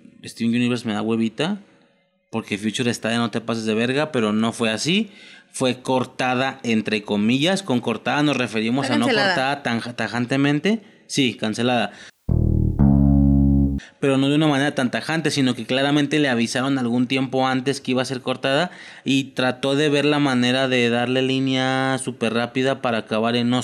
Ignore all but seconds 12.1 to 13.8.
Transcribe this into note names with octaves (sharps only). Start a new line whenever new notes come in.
D#1
C#2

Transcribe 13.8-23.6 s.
Pero no de una manera tan tajante, sino que claramente le avisaron algún tiempo antes que iba a ser cortada. Y trató de ver la manera de darle línea súper rápida para acabar en, no